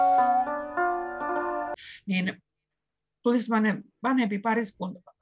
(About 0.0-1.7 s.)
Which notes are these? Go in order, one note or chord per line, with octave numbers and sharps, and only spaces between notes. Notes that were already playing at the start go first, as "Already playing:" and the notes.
Already playing: C#4 F#5
B3
D4
F4
D4
F4
D4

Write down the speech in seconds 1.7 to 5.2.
Niin tuli semmoinen vanhempi pariskunta,